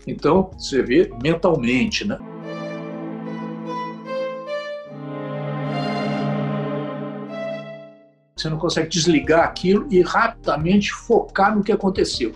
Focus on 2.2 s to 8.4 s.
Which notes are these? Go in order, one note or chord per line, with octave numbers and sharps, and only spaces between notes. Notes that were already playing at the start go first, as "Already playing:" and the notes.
Already playing: E3 A3 C4
D5
B4
B4
C5
D5
D3 G#3 C4
F5
E5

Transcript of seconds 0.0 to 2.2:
Então, você vê mentalmente, né?